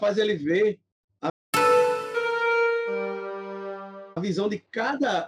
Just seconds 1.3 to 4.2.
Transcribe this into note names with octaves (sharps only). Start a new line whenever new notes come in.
A4 B4
A#4
G3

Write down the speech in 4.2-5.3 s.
visão de cada